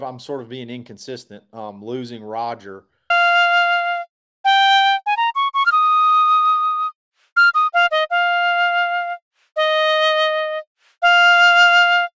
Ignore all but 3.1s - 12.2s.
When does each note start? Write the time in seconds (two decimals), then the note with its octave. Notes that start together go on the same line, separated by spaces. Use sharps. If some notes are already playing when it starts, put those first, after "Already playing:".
Already playing: F5
4.45 G5
5.06 G#5
5.17 A#5
5.35 C#6
5.54 C#6
5.66 F6
5.72 D#6
7.36 F6
7.54 D#6
7.73 F5
7.91 D#5
8.10 F5
9.56 D#5
11.02 F5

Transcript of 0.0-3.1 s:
I'm sort of being inconsistent. Um, losing Roger.